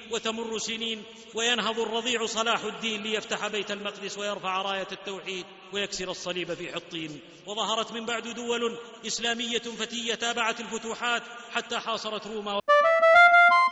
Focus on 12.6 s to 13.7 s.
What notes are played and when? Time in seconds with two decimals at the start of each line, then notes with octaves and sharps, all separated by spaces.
12.69 D5
12.84 E5
13.02 E5
13.15 F5
13.32 F5
13.51 C6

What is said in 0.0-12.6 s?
وتمر سنين وينهض الرضيع صلاح الدين ليفتح بيت المقدس ويرفع راية التوحيد. ويكسر الصليب في حطين وظهرت من بعد دول إسلامية فتية تابعت الفتوحات حتى حاصرت روما